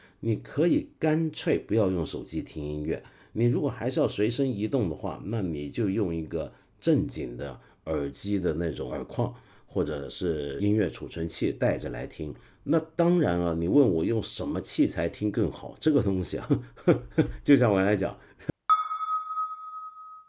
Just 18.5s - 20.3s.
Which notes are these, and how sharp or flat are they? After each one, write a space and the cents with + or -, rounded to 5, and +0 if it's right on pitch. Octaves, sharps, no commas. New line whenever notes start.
D#6 +30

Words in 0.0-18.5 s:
你可以干脆不要用手机听音乐。你如果还是要随身移动的话，那你就用一个正经的耳机的那种耳框，或者是音乐储存器带着来听。那当然了，你问我用什么器材听更好，这个东西啊，呵 呵就像我来讲，